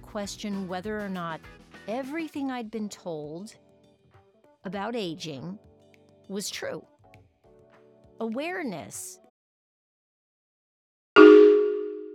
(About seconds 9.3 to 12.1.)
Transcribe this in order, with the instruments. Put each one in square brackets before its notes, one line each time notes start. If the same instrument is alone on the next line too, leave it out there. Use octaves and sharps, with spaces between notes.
[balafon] D#4 F#4 G#4